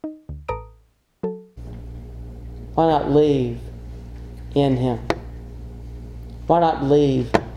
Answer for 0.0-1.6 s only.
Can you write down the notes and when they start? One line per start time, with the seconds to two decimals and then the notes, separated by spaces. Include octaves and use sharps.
0.04 D#4
0.29 D2
0.48 A1 A4 B4 A#5 D#6 D7
1.23 F#3 A4